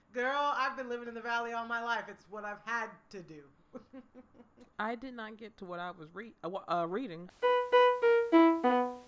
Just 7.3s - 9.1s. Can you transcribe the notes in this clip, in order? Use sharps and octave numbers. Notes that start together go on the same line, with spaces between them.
B4
B4
A#4
E4
B3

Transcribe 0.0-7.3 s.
Girl, I've been living in the valley all my life. It's what I've had to do. I did not get to what I was re- uh, uh, reading.